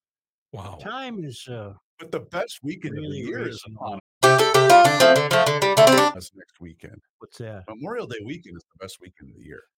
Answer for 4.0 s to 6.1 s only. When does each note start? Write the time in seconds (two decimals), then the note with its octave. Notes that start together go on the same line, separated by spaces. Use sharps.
4.23 C3 G4
4.38 G3 A4
4.54 C3 G4
4.70 G3 F4
4.84 D3 D4
5.00 F3 A3 C4
5.16 D3
5.31 F3 A3
5.46 D3
5.62 G3
5.77 D3 A3
5.87 C4
5.92 G3
5.98 D4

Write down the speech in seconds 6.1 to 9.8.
us next weekend. what's that? Memorial Day weekend is the best weekend of the year.